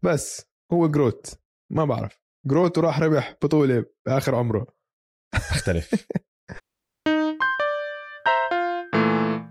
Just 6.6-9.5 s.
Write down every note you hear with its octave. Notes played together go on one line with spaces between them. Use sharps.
D#4
C6 G6
D5
C5 E5 A#5 G6
F4
A#2 E3 A3